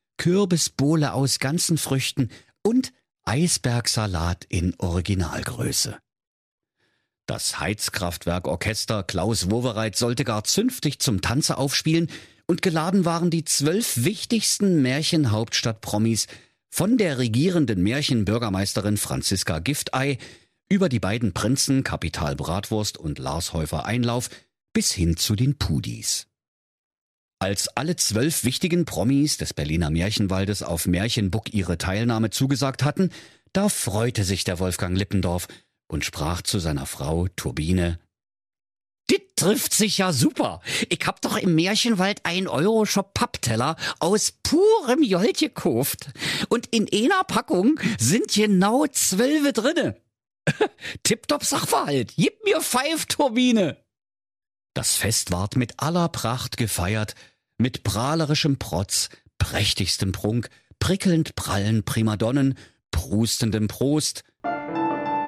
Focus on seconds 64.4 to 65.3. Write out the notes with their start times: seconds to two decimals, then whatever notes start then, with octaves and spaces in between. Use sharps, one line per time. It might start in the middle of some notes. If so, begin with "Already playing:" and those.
64.44 D4 F5
64.68 E3
64.75 A5
64.91 D4
65.06 A5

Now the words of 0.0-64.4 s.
Kürbisbowle aus ganzen Früchten und Eisbergsalat in Originalgröße. Das Heizkraftwerkorchester Klaus Wowereit sollte gar zünftig zum Tanze aufspielen und geladen waren die zwölf wichtigsten Märchenhauptstadt-Promis von der regierenden Märchenbürgermeisterin Franziska Giftei über die beiden Prinzen Kapital Bratwurst und Lars Häufer Einlauf bis hin zu den Pudis. Als alle zwölf wichtigen Promis des Berliner Märchenwaldes auf Märchenbuck ihre Teilnahme zugesagt hatten, da freute sich der Wolfgang Lippendorf und sprach zu seiner Frau Turbine Dit trifft sich ja super. Ich hab doch im Märchenwald ein Euro-Shop Pappteller aus purem Jolt gekauft. Und in einer Packung sind genau zwölfe drinne. Tipptopp Sachverhalt. Gib mir Pfeif, Turbine. Das Fest ward mit aller Pracht gefeiert, mit prahlerischem Protz, prächtigstem Prunk, prickelnd prallen Primadonnen, prustendem Prost,